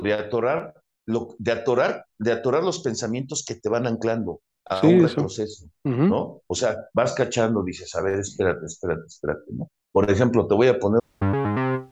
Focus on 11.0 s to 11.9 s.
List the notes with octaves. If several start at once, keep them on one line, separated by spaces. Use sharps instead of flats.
G2
C#3
G#2
C3